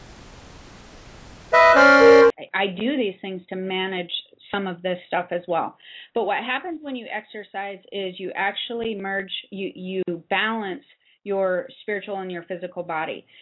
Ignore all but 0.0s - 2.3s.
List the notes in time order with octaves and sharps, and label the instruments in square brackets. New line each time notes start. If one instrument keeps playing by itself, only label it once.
[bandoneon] B4 D#5 E5
[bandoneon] C#4 C5 D5 [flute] F6
[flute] A#4